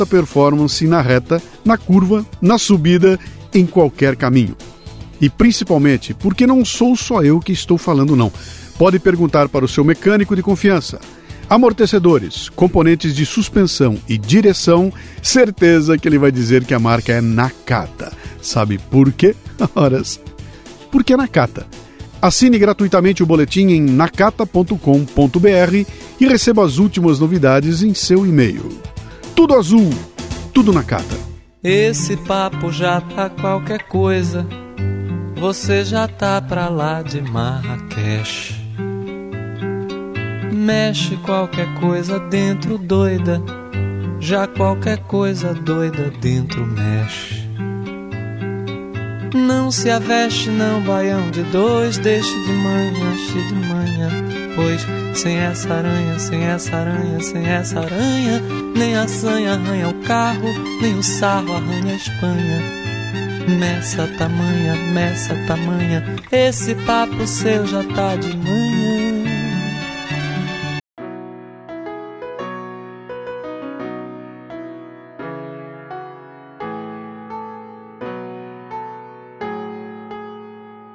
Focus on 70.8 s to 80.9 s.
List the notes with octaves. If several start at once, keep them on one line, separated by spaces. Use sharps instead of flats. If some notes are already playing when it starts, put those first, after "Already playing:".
B2 F#3 E4
E4
G#4
B4
B2 F#3 C#5
B4
B4
D#4
C#4
B2 F#3 D#4
E4
C#3 E3
F#4
A2 E3 G#4
A4
B2 F#3 B4
A4
A2 F#3 G#4
G#4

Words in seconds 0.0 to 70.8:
performance na reta, na curva, na subida, em qualquer caminho. E principalmente porque não sou só eu que estou falando, não. Pode perguntar para o seu mecânico de confiança. Amortecedores, componentes de suspensão e direção, certeza que ele vai dizer que a marca é Nakata. Sabe por quê? Horas. Porque é Nakata. Assine gratuitamente o boletim em nakata.com.br e receba as últimas novidades em seu e-mail. Tudo azul, tudo Nakata. Esse papo já tá qualquer coisa você já tá pra lá de Marrakech. Mexe qualquer coisa dentro doida, já qualquer coisa doida dentro mexe. Não se aveste, não, baião de dois, deixe de manhã, cheio de manhã. Pois sem essa aranha, sem essa aranha, sem essa aranha, nem a sanha arranha o carro, nem o sarro arranha a Espanha. Nessa tamanha, nessa tamanha, esse papo seu já tá de manhã.